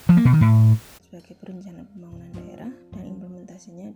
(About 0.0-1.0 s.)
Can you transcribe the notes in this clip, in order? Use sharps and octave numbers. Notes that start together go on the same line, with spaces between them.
F3
A#3
B2
D#3
A2